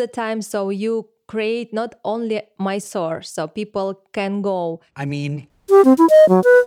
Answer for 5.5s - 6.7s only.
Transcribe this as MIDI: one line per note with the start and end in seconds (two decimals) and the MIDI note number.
5.70 5.84 67
5.85 5.93 60
5.98 6.08 64
6.10 6.28 75
6.29 6.43 54
6.44 6.59 71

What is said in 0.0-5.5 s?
the time. So you create not only Mysore, so people can go. I mean,